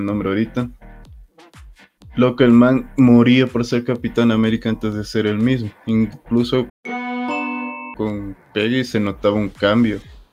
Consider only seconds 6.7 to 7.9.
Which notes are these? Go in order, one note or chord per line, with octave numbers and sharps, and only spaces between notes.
B3 C#7
D4 A#5 C6 E7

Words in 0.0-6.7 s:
el nombre ahorita, lo que el man moría por ser Capitán América antes de ser el mismo, incluso